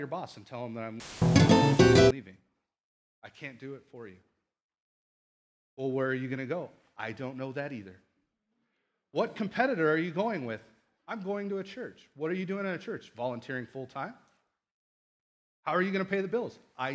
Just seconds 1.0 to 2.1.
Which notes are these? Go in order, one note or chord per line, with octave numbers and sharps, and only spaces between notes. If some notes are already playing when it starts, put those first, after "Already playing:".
A1 B2 E3
D3 C#4
A3 C4 D#4 A4
A#2 C#3
D1 A#2 C4 F#4 G4
G4 B4 E5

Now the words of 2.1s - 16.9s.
leaving. I can't do it for you. Well, where are you going to go? I don't know that either. What competitor are you going with? I'm going to a church. What are you doing at a church? Volunteering full time? How are you going to pay the bills? I